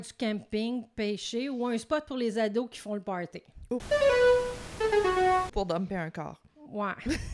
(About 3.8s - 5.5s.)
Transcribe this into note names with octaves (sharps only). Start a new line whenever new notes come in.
D5
C#5
B4
A4
G#4
F#4
F#4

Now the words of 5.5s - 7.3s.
pour dumper un corps. Ouais.